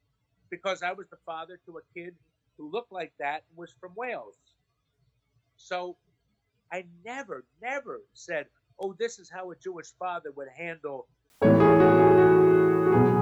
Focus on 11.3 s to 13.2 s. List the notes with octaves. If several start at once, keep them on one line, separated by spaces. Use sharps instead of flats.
A2 E3 B3 C#5
G#4
F#4
G#4
F#4
F#4
B2 F#3 B3 G#4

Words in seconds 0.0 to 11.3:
because I was the father to a kid who looked like that and was from Wales. So I never, never said, "Oh, this is how a Jewish father would handle